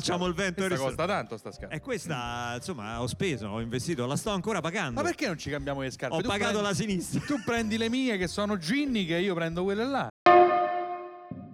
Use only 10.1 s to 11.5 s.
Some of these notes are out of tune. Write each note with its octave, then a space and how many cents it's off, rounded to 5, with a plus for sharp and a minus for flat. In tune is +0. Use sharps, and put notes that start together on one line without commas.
F4 +30 D#5 -25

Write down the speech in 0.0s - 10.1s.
Facciamo scarpa? il vento e Questa il costa tanto sta scarpa. E questa, insomma, ho speso, ho investito, la sto ancora pagando. Ma perché non ci cambiamo le scarpe? Ho Tu pagato prendi- la sinistra. Tu prendi le mie che sono ginniche e io prendo quelle là.